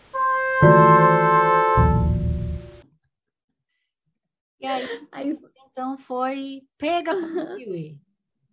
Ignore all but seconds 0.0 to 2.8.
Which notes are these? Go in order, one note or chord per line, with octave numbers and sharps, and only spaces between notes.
C5
D#3 E3 A3 F4 F#4 A4 D5
D1 A#1 D#2